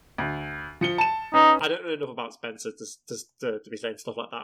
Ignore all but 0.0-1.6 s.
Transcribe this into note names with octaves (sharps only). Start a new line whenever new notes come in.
D2
F3 C#7 G7
A5 E7
C#4 D#4 B4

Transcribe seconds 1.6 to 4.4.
I don't know enough about Spencer to, to, to, to be saying stuff like that,